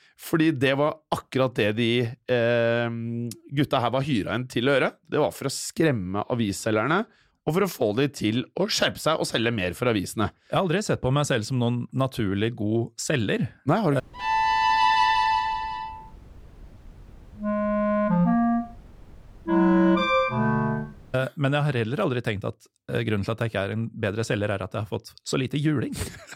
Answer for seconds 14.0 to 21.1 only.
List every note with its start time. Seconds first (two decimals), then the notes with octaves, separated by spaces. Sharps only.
14.17 A5 B5
17.36 G#3
18.10 F3
18.26 A#3
19.47 F#3 G#3 E4
19.96 C5 D6
20.31 B2 D3 G#3 A3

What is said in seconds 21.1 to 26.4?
ikke? eh, men jeg har heller aldri tenkt at eh, grunnen til at jeg ikke er en bedre selger, er at jeg har fått så lite juling.